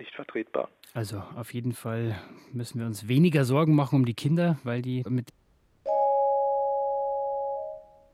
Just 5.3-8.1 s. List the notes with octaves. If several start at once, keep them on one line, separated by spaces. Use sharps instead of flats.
C#5 D#5 G#5